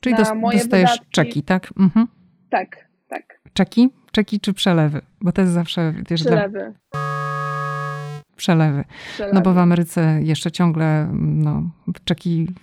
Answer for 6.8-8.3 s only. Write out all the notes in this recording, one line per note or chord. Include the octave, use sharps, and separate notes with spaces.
D3 C#5 D#6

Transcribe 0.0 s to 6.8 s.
Czyli moje dostajesz wydatki. czeki, tak? Mhm. Tak, tak. Czeki? Czeki czy przelewy? Bo to jest zawsze... Wiesz, przelewy.